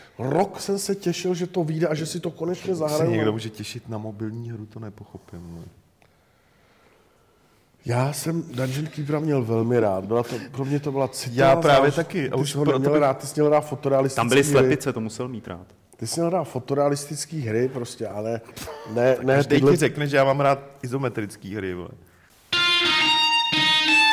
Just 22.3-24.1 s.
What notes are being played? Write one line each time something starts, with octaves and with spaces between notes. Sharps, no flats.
F4
D#4
A#5
D#4
A5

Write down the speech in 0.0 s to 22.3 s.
Rok jsem se těšil, že to vyjde a že si to konečně Se zahraju. někdo může těšit na mobilní hru, to nepochopím. No. Já jsem Dungeon Keepera měl velmi rád. Byla to, pro mě to byla citlivá Já právě záležitost. taky, a už ho neměl bych- rád, ty jsi měl rád fotorealistické Tam byly hry. slepice, to musel mít rád. Ty jsi hledal fotorealistické hry prostě, ale ne, ne Každý tyhle, ti řekne, že já mám rád izometrický hry, vole.